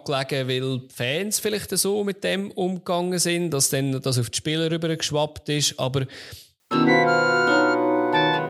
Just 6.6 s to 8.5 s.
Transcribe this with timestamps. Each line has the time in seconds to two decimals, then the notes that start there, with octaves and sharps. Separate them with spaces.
6.71 B2 D#3 B3 C#4 D4 E4 E6
6.87 F4 F#4 B4 C5 F5 F#5 B6
7.06 F6
7.47 D4 D#4 F#4 C#5 A#5
8.13 D#3 G5 A5 C#6
8.33 F#3 G#3 D4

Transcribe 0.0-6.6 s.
gelegen, weil die Fans vielleicht so mit dem umgegangen sind, dass dann das auf die Spieler rüber geschwappt ist, aber